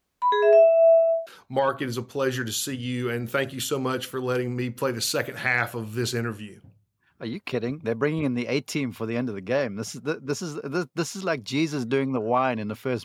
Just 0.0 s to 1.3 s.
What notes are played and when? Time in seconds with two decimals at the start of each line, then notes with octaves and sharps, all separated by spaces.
0.22 B5
0.32 G#4
0.42 E5
0.53 E5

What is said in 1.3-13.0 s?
Mark, it is a pleasure to see you, and thank you so much for letting me play the second half of this interview. Are you kidding? They're bringing in the A team for the end of the game. This is this is this this is like Jesus doing the wine in the first